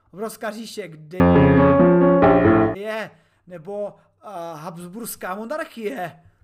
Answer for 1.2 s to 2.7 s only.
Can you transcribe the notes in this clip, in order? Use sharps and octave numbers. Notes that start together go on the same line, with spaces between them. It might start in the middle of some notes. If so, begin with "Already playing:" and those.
Already playing: F2
C#3
C#4
F3
C#4
A#1 G4
A2